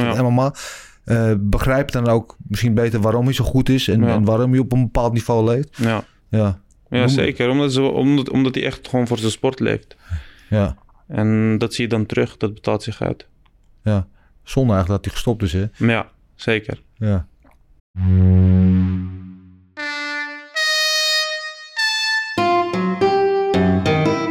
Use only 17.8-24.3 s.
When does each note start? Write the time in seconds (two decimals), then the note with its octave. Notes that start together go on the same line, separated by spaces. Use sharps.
17.94 F#2
19.77 D4
20.56 D#5
21.78 A5
22.38 F4
22.73 F#3
23.01 G4
23.54 F#2
23.86 D#3
24.05 E4